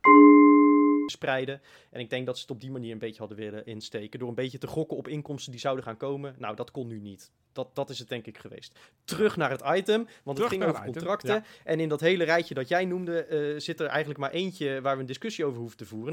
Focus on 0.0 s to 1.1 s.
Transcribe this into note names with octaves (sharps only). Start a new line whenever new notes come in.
D4 G#4 C6 C7